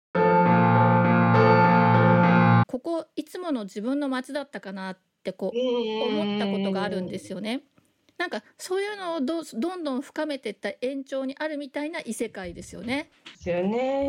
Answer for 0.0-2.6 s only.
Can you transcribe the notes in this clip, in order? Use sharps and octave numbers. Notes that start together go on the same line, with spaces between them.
F3 A4
A#2
F3
A#2
F3 A4
A#2
F3
A#2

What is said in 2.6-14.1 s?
ここいつもの自分の街だったかな？ってこう思ったことがあるんですよね。なんかそういうのをどどんどん深めていった延長にあるみたいな異世界ですよね。ですよね。